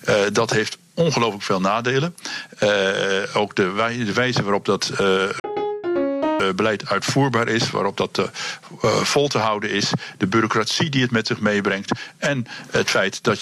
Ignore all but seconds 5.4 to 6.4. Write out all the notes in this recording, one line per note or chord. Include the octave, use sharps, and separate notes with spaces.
G#4
G#4
F4
C#4
D#4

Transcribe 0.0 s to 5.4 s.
Dat heeft ongelooflijk veel nadelen. Uh, ook de, wij, de, wijze waarop dat uh,